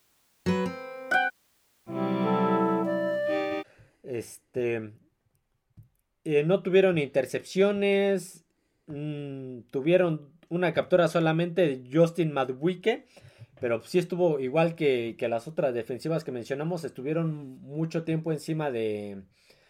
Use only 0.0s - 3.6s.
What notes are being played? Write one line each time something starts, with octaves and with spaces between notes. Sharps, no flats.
F#3 B4
C4
F#5 G5
C3 F#3 G3 E4
A4
D5
D#4 G4